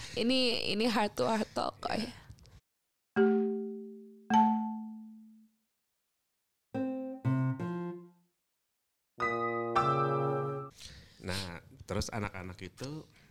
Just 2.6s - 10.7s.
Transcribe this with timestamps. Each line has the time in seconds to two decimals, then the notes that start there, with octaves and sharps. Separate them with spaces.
3.16 A3 G4
4.30 A3 A5
6.74 C4
7.25 C3
7.60 F3
9.20 A#2 D#6 B6
9.76 C#3 G5 D6 E6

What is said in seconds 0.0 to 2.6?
Ini ini heart to heart talk kok ya.